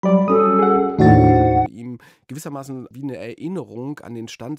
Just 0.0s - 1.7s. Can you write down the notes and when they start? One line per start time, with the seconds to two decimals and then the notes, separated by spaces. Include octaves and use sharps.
0.03 F#3 G3 D5 B5
0.28 G3 C#4 F#4 A4 D#6
0.59 G#4 F#5
0.99 D#2 A2 D4 D#4 F#4 C5 F#5 A6
1.29 D#4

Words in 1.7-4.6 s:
ihm. Gewissermaßen wie eine Erinnerung an den Stand